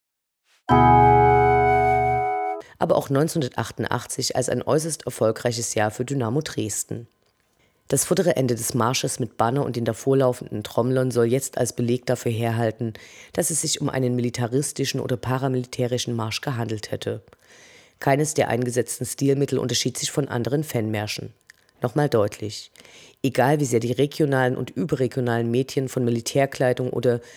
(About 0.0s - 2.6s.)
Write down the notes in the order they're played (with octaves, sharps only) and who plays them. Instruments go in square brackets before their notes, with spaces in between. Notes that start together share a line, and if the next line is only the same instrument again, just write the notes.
[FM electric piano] D2 B2 G6 [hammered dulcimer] E4 G#4 [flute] F#5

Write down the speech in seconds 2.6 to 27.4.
aber auch 1988 als ein äußerst erfolgreiches Jahr für Dynamo Dresden. Das vordere Ende des Marsches mit Banner und den davorlaufenden Trommlern soll jetzt als Beleg dafür herhalten, dass es sich um einen militaristischen oder paramilitärischen Marsch gehandelt hätte. Keines der eingesetzten Stilmittel unterschied sich von anderen Fanmärschen. Nochmal deutlich. Egal wie sehr die regionalen und überregionalen Medien von Militärkleidung oder